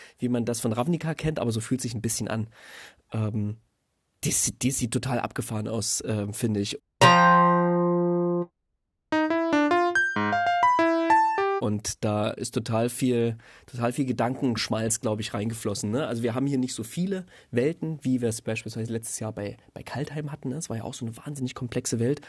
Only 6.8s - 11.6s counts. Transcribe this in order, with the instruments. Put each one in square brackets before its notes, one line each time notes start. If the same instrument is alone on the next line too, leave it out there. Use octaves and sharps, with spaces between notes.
[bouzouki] F3 G5 A#5
[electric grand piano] D#4
E4
D4
F4
G6
G#2
F5
F5
B5
E4
A5
G4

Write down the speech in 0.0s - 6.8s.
wie man das von Ravnica kennt, aber so fühlt sich ein bisschen an. Ähm, die, die sieht total abgefahren aus, äh, finde ich.